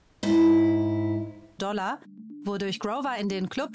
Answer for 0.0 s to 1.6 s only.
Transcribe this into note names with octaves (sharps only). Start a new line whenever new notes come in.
G#2 E4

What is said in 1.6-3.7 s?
Dollar, wodurch Grover in den Club